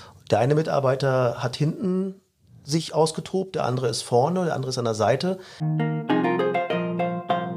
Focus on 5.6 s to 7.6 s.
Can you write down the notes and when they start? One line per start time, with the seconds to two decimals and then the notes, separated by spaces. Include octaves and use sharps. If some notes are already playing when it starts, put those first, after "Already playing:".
Already playing: D#2 D#3
5.80 A#3
6.09 C2 C3 F3 D#4 G#4
6.24 F4 A#4
6.39 G#4 C5
6.54 C5 F5
6.70 C2 A#2 F3 A#4 D#5
6.99 C5 F5
7.29 C2 A#2 F3 C5 F5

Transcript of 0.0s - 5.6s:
Der eine Mitarbeiter hat hinten sich ausgetobt, der andere ist vorne, der andere ist an der Seite.